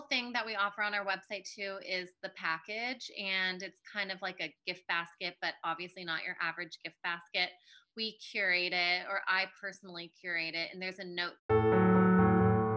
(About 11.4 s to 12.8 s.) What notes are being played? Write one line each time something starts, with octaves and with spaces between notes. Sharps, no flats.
A2 A4
F#3
F#3
A2
A2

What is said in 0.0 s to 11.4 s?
thing that we offer on our website too is the package, and it's kind of like a gift basket, but obviously not your average gift basket. We curate it, or I personally curate it, and there's a note